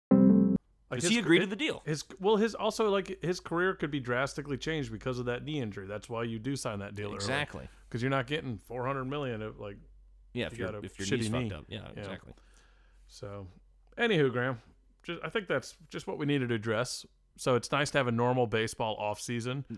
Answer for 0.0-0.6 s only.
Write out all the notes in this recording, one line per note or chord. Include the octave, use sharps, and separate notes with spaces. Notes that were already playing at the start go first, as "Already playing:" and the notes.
C2 C3 F3 G3 C4
A3